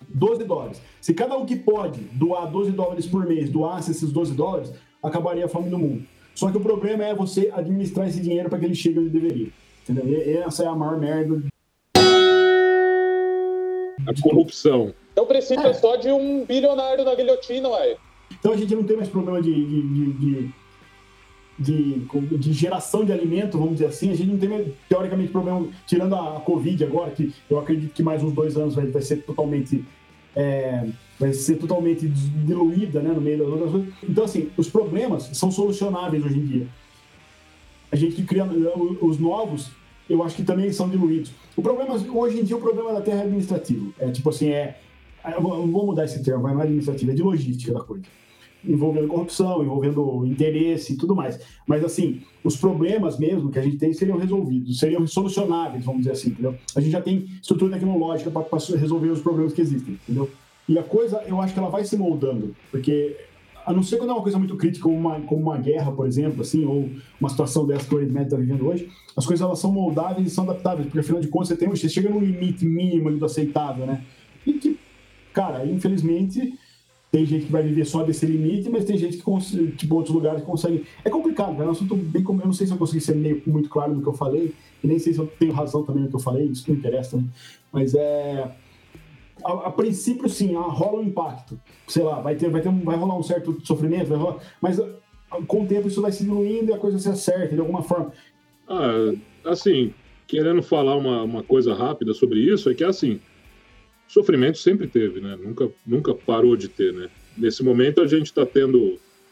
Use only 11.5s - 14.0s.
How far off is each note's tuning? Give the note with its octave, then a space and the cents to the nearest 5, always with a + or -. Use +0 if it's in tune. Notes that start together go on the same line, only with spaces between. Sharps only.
F#4 +0 E5 -35